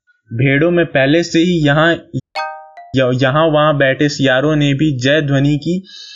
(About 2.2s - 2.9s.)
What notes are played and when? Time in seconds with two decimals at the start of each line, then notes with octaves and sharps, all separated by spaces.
2.35 D#5 G5 A#5 D#6 G6
2.77 F5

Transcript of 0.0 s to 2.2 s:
भेड़ों में पहले से ही यहाँ